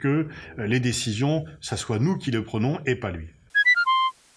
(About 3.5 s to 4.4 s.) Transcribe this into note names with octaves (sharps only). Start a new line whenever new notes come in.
G#6
B6
F6
C6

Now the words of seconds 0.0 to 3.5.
que euh, les décisions, ça soit nous qui le prenons et pas lui.